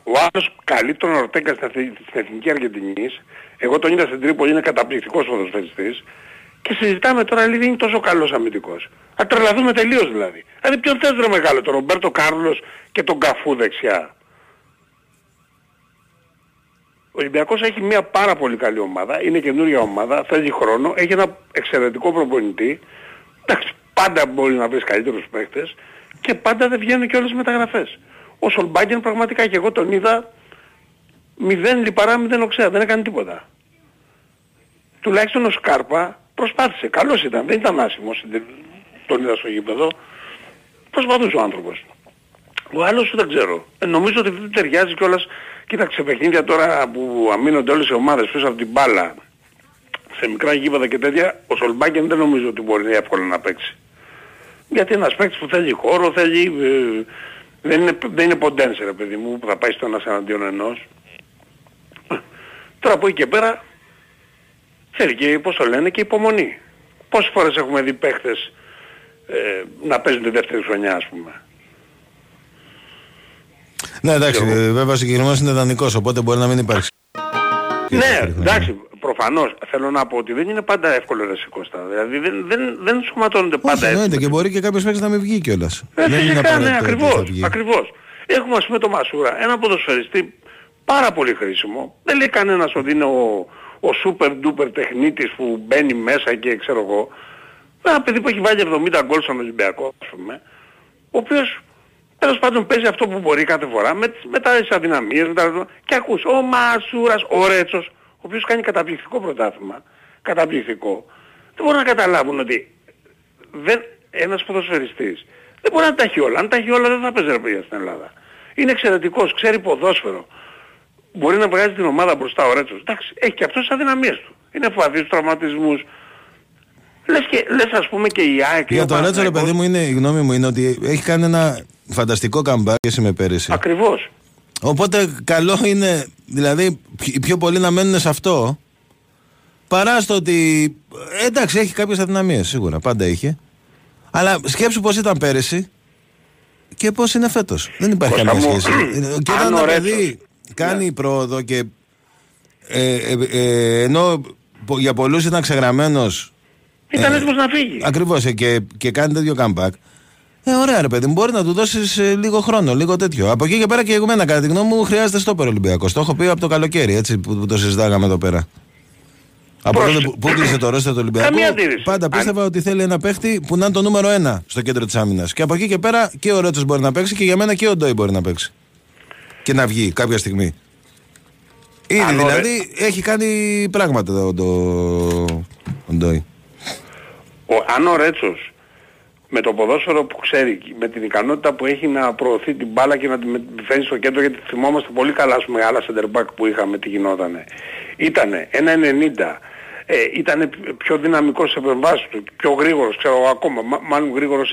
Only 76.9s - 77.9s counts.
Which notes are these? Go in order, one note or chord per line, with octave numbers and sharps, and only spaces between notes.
D#4 D#5
D#4 G#4 G5
D#4
F#4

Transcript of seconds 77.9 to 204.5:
και Ναι, δεύτερη χρονιά. εντάξει, προφανώς θέλω να πω ότι δεν είναι πάντα εύκολο ρε Σικώστα. Δηλαδή δεν, δεν, δεν σωματώνονται πάντα Όχι, έτσι. εννοείται και μπορεί και κάποιος παίκτης να μην βγει κιόλας. Ε, Δεν είναι φυσικά, ναι, απαραίτητο ότι θα ακριβώς, βγει. ακριβώς. Έχουμε ας πούμε το Μασούρα, ένα ποδοσφαιριστή πάρα πολύ χρήσιμο. Δεν λέει κανένας ότι είναι ο, ο super duper τεχνίτης που μπαίνει μέσα και ξέρω εγώ. Ένα παιδί που έχει βάλει 70 γκολ στον Ολυμπιακό, ας πούμε, ο οποίος τέλος πάντων παίζει αυτό που μπορεί κάθε φορά με, τις- με τις αδυναμίες, με τα... και ακούς ο Μασούρας, ο Ρέτσος, ο οποίος κάνει καταπληκτικό πρωτάθλημα, καταπληκτικό. Δεν μπορούν να καταλάβουν ότι δεν, ένας ποδοσφαιριστής δεν μπορεί να τα έχει όλα. Αν τα έχει όλα δεν θα παίζει ρε παιδιά στην Ελλάδα. Είναι εξαιρετικός, ξέρει ποδόσφαιρο. Μπορεί να βγάζει την ομάδα μπροστά ο Ρέτσος. Εντάξει, έχει και αυτός τις αδυναμίες του. Είναι φοβατής στους τραυματισμούς. Λες, και, λες ας πούμε και η ΑΕΚ... Για ο τον Ρέτσο, ρε Παναθηναϊκός- παιδί μου, είναι, η γνώμη μου είναι ότι έχει κάνει ένα φανταστικό comeback σχέση με πέρυσι. Ακριβώς. Οπότε καλό είναι, δηλαδή, οι πιο πολλοί να μένουν σε αυτό, παρά στο ότι, ε, εντάξει, έχει κάποιες αδυναμίες, σίγουρα, πάντα είχε. Αλλά σκέψου πώς ήταν πέρυσι και πώς είναι φέτος. Δεν υπάρχει Κώστα καμία μου, σχέση. και αν όταν ο ένα Ρέτσος- παιδί κάνει πρόοδο και ε, ε, ε, ενώ πο- για πολλούς ήταν ξεγραμμένος Ήταν Ε, έτοιμος να φύγει. Ακριβώς και, και κάνει τέτοιο comeback. Ε, ωραία, ρε παιδί μου, μπορεί να του δώσεις λίγο χρόνο, λίγο τέτοιο. Από εκεί και πέρα και εμένα, κατά τη γνώμη μου, χρειάζεται στο Ολυμπιακό. Το έχω πει από το καλοκαίρι, έτσι που, που το συζητάγαμε εδώ πέρα. Από τότε που, που κλείσε το ρόστερ του Ολυμπιακού, Καμία αντίρρηση. πάντα πίστευα ότι θέλει ένα παίχτη που να είναι το νούμερο ένα στο κέντρο της άμυνας. Και από εκεί και πέρα και ο Ρέτσο μπορεί να παίξει και για μένα και ο Ντόι μπορεί να παίξει. Και να βγει κάποια στιγμή. Ήδη Αν ο δηλαδή έχει κάνει πράγματα εδώ το, ο Ντόι. Ο, αν ο Ρέτσος με το ποδόσφαιρο που ξέρει, με την ικανότητα που έχει να προωθεί την μπάλα και να τη με- τη φέρει στο κέντρο, γιατί θυμόμαστε πολύ καλά ας πούμε άλλα center back που είχαμε τι γινότανε. Ήτανε ένα 90, ε, ήταν πιο δυναμικός σε επεμβάσεις του, πιο γρήγορος, ξέρω εγώ ακόμα, μα- μάλλον γρήγορος